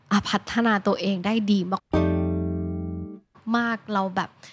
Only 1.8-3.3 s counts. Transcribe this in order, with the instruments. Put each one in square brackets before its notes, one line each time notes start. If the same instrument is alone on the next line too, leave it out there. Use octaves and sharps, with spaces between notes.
[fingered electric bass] F2 [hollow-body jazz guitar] G3 A3 G4 [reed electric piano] D#4